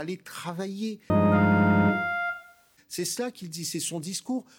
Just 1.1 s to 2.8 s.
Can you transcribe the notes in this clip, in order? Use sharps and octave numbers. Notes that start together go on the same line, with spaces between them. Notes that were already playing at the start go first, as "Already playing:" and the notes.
Already playing: G2 F3 G#3 D#4 D#5
F5